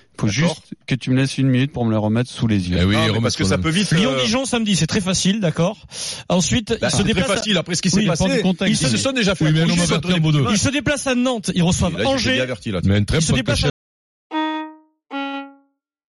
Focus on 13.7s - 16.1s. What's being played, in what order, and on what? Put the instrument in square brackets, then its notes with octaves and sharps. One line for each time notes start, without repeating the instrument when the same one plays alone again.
[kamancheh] D#4
C#4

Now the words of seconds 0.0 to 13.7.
Il faut juste que tu me laisses une minute pour me le remettre sous les yeux. Eh oui, parce que ça peut vite. euh, Lyon-Dijon samedi, c'est très facile, d'accord. Ensuite, bah, il se c'est très déplace. à- facile après ce qui s'est Oui, passé. Ils se sont déjà fait. Oui, mais deux. les- Ils se déplacent à Nantes, ils reçoivent Là, Angers. averti, là. Mais un très Ils se déplacent à.